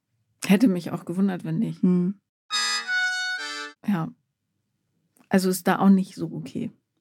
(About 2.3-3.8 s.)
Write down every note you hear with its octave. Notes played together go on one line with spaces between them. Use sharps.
G3 A#3 G#5 A5 B5 D#6
F#5
D4 A4 G5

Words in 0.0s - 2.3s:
Hätte mich auch gewundert, wenn nicht. Hm.